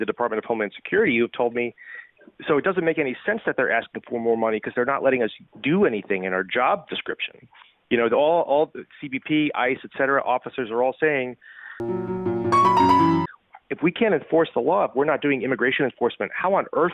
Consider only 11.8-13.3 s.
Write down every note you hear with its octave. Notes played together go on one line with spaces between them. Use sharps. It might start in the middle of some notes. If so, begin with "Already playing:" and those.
Already playing: A#2
F#3
F#3
A#2
A#2
C#6
F#3 B5
F#2 A#5
B5
E3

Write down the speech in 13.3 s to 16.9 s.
if we can't enforce the law, if we're not doing immigration enforcement, how on earth